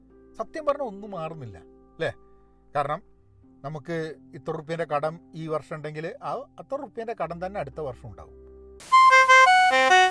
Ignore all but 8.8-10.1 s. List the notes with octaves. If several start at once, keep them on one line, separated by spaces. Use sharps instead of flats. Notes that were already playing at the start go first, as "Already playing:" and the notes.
C6
C5
C5
F#5
C4
F#4